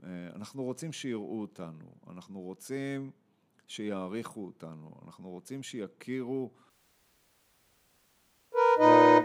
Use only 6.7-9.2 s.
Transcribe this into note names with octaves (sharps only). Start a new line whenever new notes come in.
A#4 B4
A#2 D#4 B4 D#5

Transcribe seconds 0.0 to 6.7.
אה, אנחנו רוצים שיראו אותנו, אנחנו רוצים שיעריכו אותנו, אנחנו רוצים שיכירו